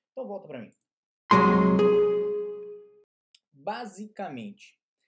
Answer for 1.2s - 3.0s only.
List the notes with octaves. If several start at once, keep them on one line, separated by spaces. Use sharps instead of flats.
C2 G#2 F#3 G#3 C6
G#4